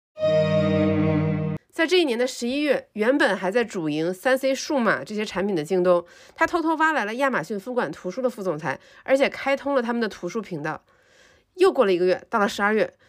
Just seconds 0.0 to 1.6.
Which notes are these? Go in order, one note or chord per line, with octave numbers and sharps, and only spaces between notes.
G2 D#3 D#5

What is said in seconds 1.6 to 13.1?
在这一年的十一月，原本还在主营三 C 数码这些产品的京东，他偷偷挖来了亚马逊分管图书的副总裁，而且开通了他们的图书频道。又过了一个月，到了十二月，